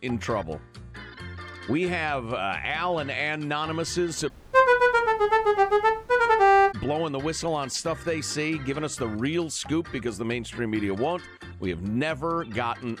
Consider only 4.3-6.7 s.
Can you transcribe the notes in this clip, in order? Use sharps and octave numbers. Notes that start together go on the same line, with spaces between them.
C5
B4
B4
A#4
A4
G#4
A4
G#4
G4
G#4
A4
B4
A#4
A4
G4